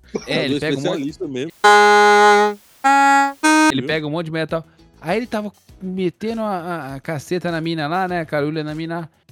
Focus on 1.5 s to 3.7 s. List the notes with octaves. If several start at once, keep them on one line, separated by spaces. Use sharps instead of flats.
G#3
C#4
D#4